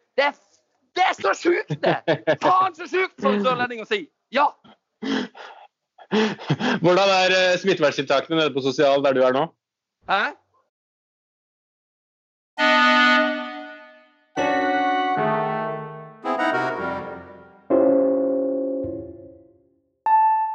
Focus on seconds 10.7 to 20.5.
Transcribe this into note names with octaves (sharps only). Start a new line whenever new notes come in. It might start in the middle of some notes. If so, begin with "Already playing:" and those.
B3 D4 D#5
C#4 D4 F#4 A#4 F#5 B6
D#3 A3 G#4
B3 C4 E4 G#4
D#4 E4 F#5 A#5
C3 F#4 A#4
F2 G3
C#4 E4 F4 G4 C5 C#5
A5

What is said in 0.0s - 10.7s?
Det, det er så sjukt, det! Faen så sjukt, for en sørlending å si. Ja. Hvordan er eh, smitteverntiltakene nede på sosial der du er nå? Hæ?